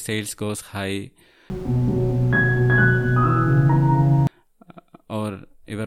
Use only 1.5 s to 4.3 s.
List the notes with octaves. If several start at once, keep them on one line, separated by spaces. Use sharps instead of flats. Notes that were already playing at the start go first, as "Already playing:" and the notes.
Already playing: F#3
B2
F#3
B2
F#3 G#6
B2
G#6
F#3 F#6
B2
D#6
E3 E6
C#3
E3 A#5
C#3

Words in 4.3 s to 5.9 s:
uh, or your